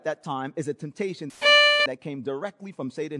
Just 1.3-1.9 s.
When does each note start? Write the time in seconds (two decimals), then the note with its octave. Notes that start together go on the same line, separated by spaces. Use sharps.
1.43 D5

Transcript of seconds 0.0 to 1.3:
that time is a temptation